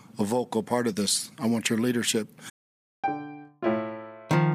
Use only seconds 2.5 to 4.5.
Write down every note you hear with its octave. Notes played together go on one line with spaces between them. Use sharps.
D3 G5
A2 E4 F4
D#3 F3